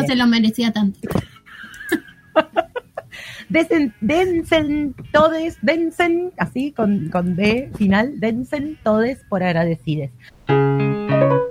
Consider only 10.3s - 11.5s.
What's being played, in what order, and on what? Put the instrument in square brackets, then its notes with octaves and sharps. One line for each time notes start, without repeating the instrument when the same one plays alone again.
[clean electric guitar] C#3 [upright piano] G#4
[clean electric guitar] G#3
[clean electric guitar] C#3 [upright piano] D#5
[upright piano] C#5
B4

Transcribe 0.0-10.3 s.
no se lo merecía tanto. Desen, densen todes, densen, así con, con D final, densen todes por agradecides.